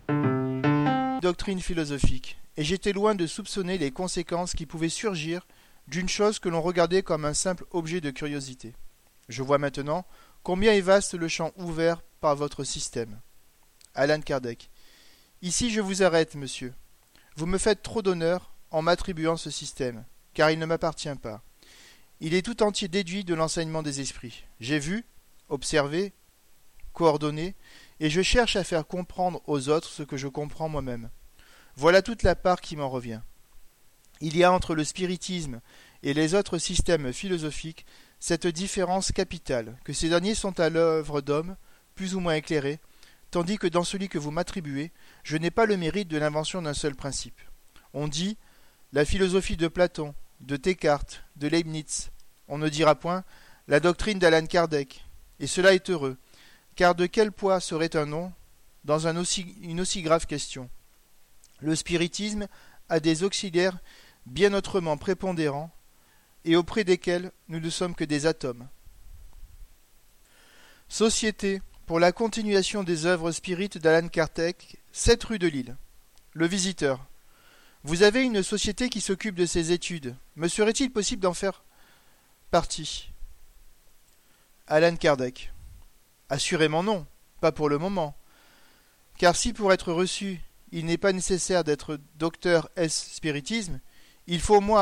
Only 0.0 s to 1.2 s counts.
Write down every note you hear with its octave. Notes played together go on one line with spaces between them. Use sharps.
D3
C3
D3
C4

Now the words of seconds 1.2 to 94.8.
doctrine philosophique, et j'étais loin de soupçonner les conséquences qui pouvaient surgir d'une chose que l'on regardait comme un simple objet de curiosité. Je vois maintenant combien est vaste le champ ouvert par votre système. Alan Kardec. Ici je vous arrête, monsieur. Vous me faites trop d'honneur en m'attribuant ce système, car il ne m'appartient pas. Il est tout entier déduit de l'enseignement des esprits. J'ai vu, observé, coordonné, et je cherche à faire comprendre aux autres ce que je comprends moi-même. Voilà toute la part qui m'en revient. Il y a entre le spiritisme et les autres systèmes philosophiques cette différence capitale, que ces derniers sont à l'œuvre d'hommes, plus ou moins éclairés, tandis que dans celui que vous m'attribuez, je n'ai pas le mérite de l'invention d'un seul principe. On dit la philosophie de Platon, de Descartes, de Leibniz. On ne dira point la doctrine d'Alan Kardec. Et cela est heureux, car de quel poids serait un nom dans une aussi grave question? Le spiritisme a des auxiliaires bien autrement prépondérants, et auprès desquels nous ne sommes que des atomes. Société pour la continuation des œuvres spirites d'Alan Kardec, 7 rue de Lille. Le visiteur. Vous avez une société qui s'occupe de ces études. Me serait-il possible d'en faire partie? Alan Kardec. Assurément non, pas pour le moment. Car si pour être reçu, il n'est pas nécessaire d'être docteur S spiritisme, il faut au moins